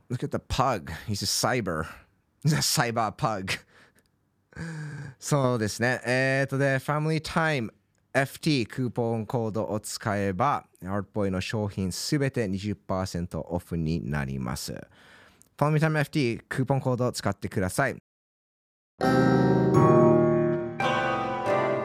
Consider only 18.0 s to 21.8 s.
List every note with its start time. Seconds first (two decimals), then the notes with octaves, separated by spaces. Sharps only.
19.01 A1 D#2 C3 F#3 G5
19.74 A#2 D#3 C#6
20.80 C2 F2 A2 B3 C5 G5 C#6
21.46 A2 C3 G3 G#3 D4 D5